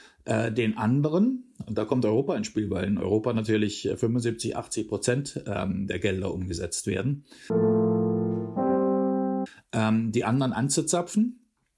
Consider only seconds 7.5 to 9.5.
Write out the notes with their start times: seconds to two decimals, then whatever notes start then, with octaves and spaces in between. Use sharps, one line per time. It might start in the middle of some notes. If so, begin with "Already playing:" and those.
Already playing: A2 F3 A#3 F4 A4
8.56 G3 C4 G4 C5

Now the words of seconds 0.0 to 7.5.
äh, den anderen, und da kommt Europa ins Spiel, weil in Europa natürlich 75, 80 Prozent ähm, der Gelder umgesetzt werden,